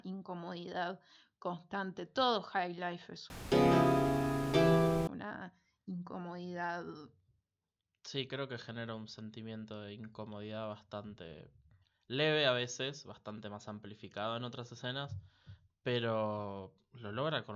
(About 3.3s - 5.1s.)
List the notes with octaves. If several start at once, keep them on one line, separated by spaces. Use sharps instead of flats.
C#3 F3 G#3 B3
E4 G4
E3 E4 G4 D6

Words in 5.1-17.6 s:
una incomodidad. Sí, creo que genera un sentimiento de incomodidad bastante leve a veces, bastante más amplificado en otras escenas, pero lo logra con